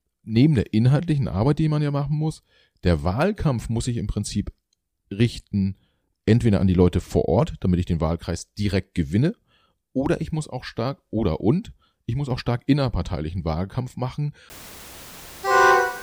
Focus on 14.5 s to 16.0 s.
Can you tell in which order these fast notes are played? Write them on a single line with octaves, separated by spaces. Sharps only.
G4 C5 F#4 B4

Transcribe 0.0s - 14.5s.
neben der inhaltlichen Arbeit, die man ja machen muss, der Wahlkampf muss sich im Prinzip richten, entweder an die Leute vor Ort, damit ich den Wahlkreis direkt gewinne, oder ich muss auch stark, oder und, ich muss auch stark innerparteilichen Wahlkampf machen.